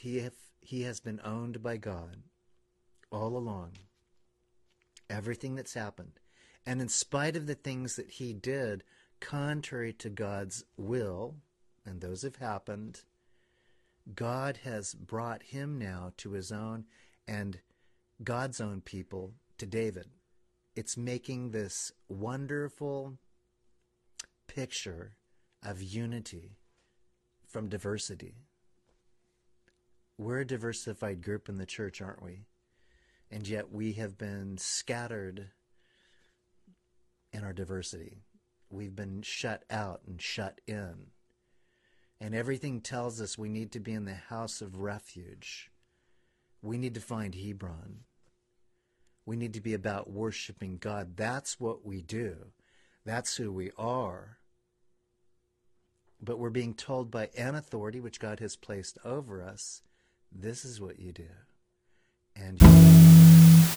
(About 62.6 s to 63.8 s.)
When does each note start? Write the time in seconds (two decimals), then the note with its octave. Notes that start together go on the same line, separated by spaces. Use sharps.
62.61 F#2 E3